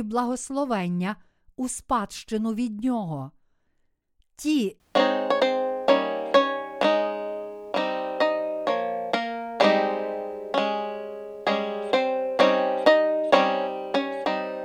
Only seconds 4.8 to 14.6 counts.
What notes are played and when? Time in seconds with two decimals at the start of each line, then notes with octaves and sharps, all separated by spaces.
4.95 G#3 C4 D#4 C#5
5.30 C#5
5.42 C4 C5
5.88 G3 A#3 C#4 D#4 C#5
6.34 C#4 C#5
6.81 G#3 C4 D#4
7.74 G3 C4 D#4
8.20 D#4 D#5
8.67 F3 A#3 C#5
9.13 A#3 A#4
9.60 G3 G#3 C4 D#4 G4
10.54 G#3 C#4
11.47 G3 G#3 C#4 G#4
11.93 C4 C5
12.39 G3 C4 C#4 D#4 C#5
12.86 D#4 D#5
13.32 G3 C4 C#4 D#4 C#5
13.94 C#4 C#5
14.26 G3 C4 D#4